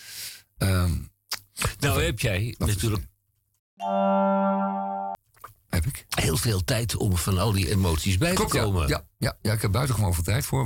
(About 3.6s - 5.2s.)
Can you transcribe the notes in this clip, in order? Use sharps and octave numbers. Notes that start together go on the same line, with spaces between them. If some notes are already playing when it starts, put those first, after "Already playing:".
G3 F5 G5 A5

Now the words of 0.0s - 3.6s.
Ehm Nou heb jij natuurlijk